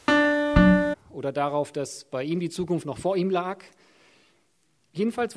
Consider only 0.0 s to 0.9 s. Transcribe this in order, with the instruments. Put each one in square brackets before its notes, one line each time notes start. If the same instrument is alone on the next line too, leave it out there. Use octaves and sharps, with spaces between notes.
[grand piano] D4
[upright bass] F#3 [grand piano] D4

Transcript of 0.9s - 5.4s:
oder darauf, dass bei ihm die Zukunft noch vor ihm lag. Jedenfalls